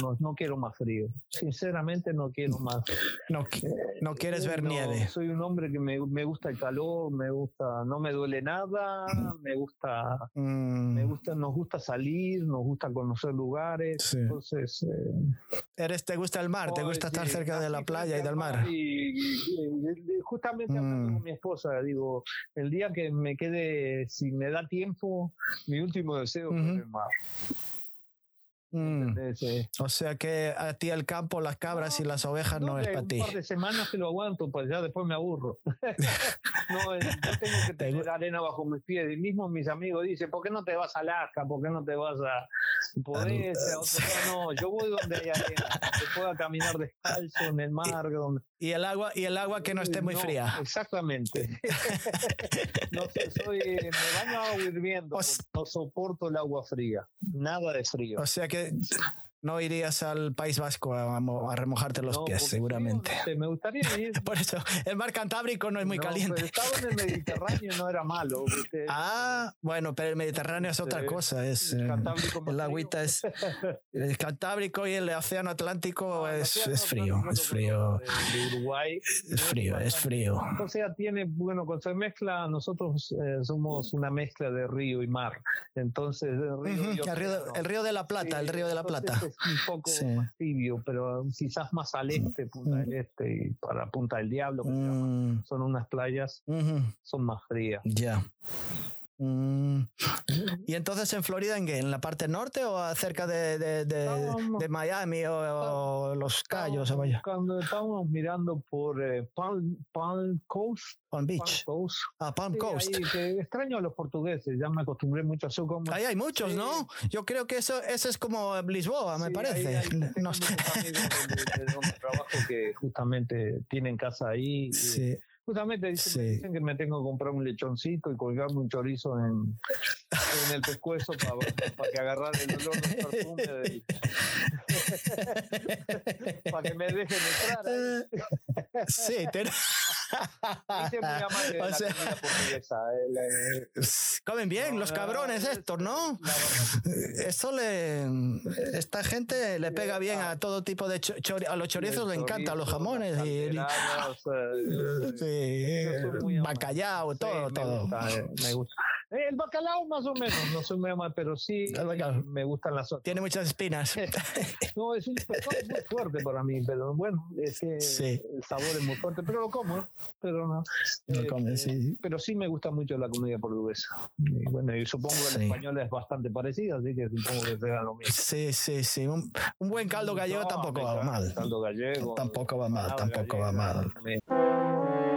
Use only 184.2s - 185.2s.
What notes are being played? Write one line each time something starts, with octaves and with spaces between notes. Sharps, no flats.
E3 C4
D3 C#4